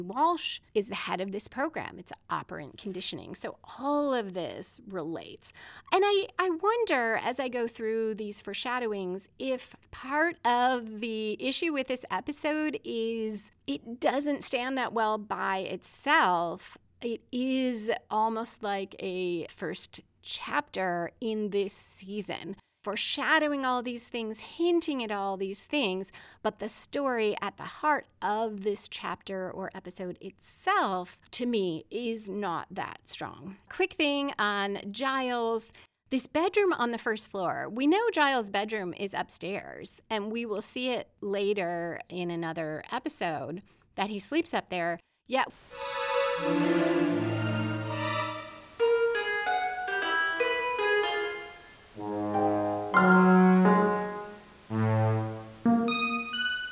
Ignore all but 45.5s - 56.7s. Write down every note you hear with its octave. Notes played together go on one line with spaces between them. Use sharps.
B4 C#5 A5 D#6 E6
E3 F3 D4 E4 F4
A2 D#4 F6
D5 D#5 A#5 B5 D6 E6
A#4
G#4
F#5
G4
E4
B4
G#4
F4
G#2
G5
F#3 C6 F6
G#3
A2
A#3
D#6
F#6